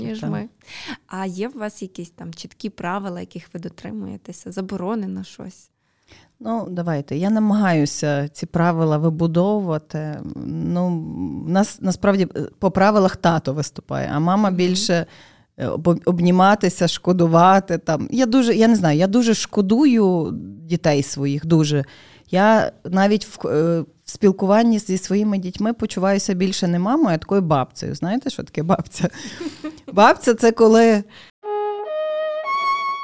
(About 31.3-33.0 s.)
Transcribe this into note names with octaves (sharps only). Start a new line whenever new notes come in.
G#4
D#5
C#6